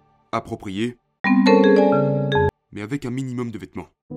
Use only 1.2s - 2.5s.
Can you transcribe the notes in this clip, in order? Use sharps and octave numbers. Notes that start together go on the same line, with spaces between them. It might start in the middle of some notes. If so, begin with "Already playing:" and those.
G3 B3 C4
C#4 A4 A#4 C5 C#5 A5
G#4
D5 G#5
C#3
F2 G#4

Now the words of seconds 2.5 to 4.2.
mais avec un minimum de vêtements.